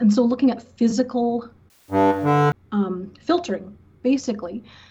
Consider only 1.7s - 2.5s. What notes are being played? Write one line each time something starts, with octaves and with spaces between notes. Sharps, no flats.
G2
D3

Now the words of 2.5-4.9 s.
um, filtering, basically,